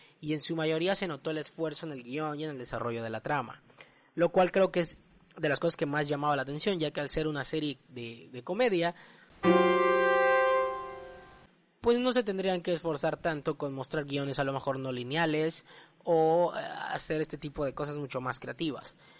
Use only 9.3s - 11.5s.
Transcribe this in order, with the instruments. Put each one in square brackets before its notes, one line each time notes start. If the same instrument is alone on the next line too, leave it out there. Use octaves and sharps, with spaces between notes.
[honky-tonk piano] F#3 F4 [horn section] G4 C5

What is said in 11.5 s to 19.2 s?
pues no se tendrían que esforzar tanto con mostrar guiones a lo mejor no lineales o eh, hacer este tipo de cosas mucho más creativas.